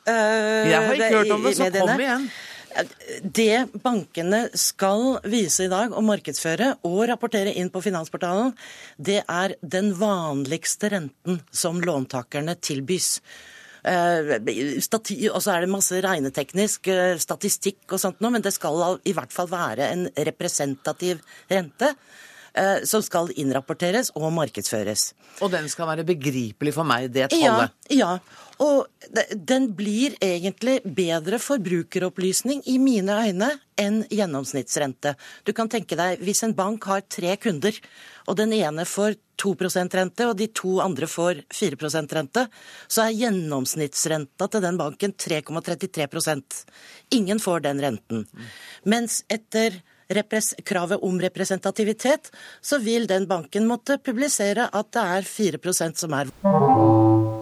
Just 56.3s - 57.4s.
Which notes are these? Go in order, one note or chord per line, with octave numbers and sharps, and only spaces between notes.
G3
D#3
C#3
C4
A2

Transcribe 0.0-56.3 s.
Uh, jeg har ikke hørt om det, så kom igjen. Det bankene skal vise i dag og markedsføre og rapportere inn på Finansportalen, det er den vanligste renten som låntakerne tilbys. Uh, og så er det masse regneteknisk uh, statistikk og sånt noe, men det skal i hvert fall være en representativ rente som skal innrapporteres og markedsføres. Og den skal være begripelig for meg, det tallet? Ja, ja. Og den blir egentlig bedre forbrukeropplysning i mine øyne enn gjennomsnittsrente. Du kan tenke deg hvis en bank har tre kunder, og den ene får 2% rente og de to andre får 4% rente, så er gjennomsnittsrenta til den banken 3,33% Ingen får den renten. Mens etter kravet om representativitet, så vil den banken måtte publisere at det er 4% som er